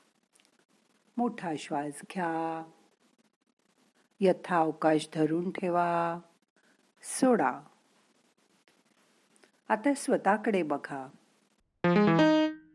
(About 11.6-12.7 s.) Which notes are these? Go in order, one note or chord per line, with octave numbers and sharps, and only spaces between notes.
F3
G#3
E3
D#4